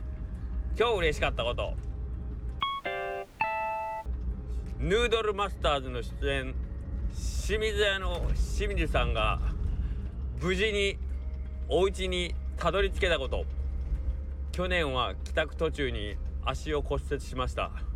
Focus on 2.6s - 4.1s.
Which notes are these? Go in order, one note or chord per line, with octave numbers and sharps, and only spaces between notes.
C#6
G4 C5 D5 F5
E5 A5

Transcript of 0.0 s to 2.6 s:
今日嬉しかったこと。